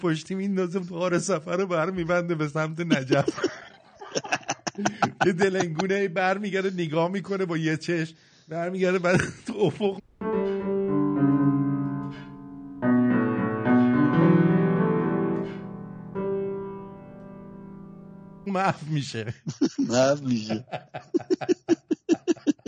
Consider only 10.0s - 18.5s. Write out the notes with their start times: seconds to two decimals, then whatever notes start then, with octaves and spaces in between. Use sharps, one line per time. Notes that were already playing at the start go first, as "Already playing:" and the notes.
10.21 A3
10.33 G3
10.60 G3
10.88 D3
11.16 C#3
11.28 D3
11.39 C#3
12.82 B2
13.10 A2
13.38 A2
13.65 B2
13.93 D3
14.05 D3
14.13 E3
14.21 F#3
14.49 G3
14.76 A3
15.00 A3
15.04 G3
16.15 G3